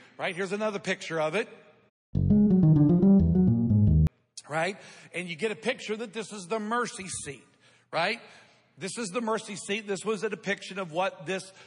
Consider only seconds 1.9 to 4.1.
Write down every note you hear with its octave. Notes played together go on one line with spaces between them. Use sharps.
F#1
G#3
F#3
D#3
D3
F3
G3
E2
F#3
A#2
G#2
D#2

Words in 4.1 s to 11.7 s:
right? And you get a picture that this is the mercy seat, right? This is the mercy seat. This was a depiction of what this